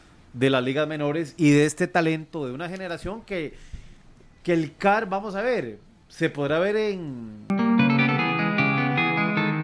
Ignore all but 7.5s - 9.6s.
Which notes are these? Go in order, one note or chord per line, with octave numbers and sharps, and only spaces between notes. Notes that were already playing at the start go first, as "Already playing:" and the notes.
Already playing: G3
A#3
C#3 B4
A4
B3 G4
A4
E3 G#4
G#3
C#3 G4
B3
E3 G#4
G#3
D#3 A4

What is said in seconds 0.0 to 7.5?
de las ligas menores y de este talento de una generación que, que el CAR, vamos a ver, se podrá ver en